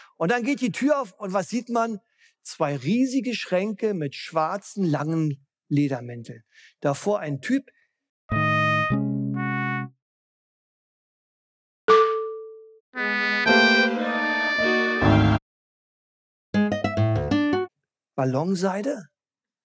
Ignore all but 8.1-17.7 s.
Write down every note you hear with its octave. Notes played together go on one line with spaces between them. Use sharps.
A2 D#3 D#5
C3 G#3 C#4
F#4
A4 D6
G#3 B3
A3 A#3 G4 B4 C5 G5
D#4 D5
A#3 D#4 F#4 D#5
G#1 D2 D#3 E5 F5 G5
G#3
D#5
E5
A2
D2
D4
F#4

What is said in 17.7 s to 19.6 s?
Ballonseide,